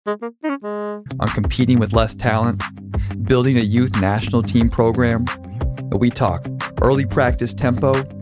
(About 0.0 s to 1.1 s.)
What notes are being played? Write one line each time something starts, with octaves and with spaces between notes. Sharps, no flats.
G#3
A#3
D#4
C#4
G#3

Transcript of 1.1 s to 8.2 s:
on competing with less talent, building a youth national team program, and we talk early practice tempo